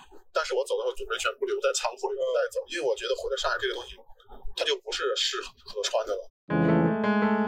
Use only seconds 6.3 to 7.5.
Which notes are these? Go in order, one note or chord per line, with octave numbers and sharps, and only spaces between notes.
F2 C#3 E3 G#3
A3
A3
G#3
A3